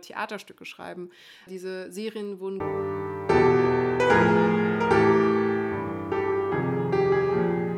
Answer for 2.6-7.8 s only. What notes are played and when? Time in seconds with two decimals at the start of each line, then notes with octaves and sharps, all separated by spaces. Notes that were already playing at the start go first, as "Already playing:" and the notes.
Already playing: G2 D#3 G4 A4
3.29 E2 B2 G4 A4
4.00 B4
4.10 A2 F3 G#4 A#4
4.80 A#4
4.91 A2 E3 G4 A4
5.71 G2 E3
6.12 G4 A4
6.32 G4
6.52 F2 C3 D#3 G#4
6.92 G4
7.12 G#4
7.32 A#2 F3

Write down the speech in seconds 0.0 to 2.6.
Theaterstücke schreiben. Diese Serien wurden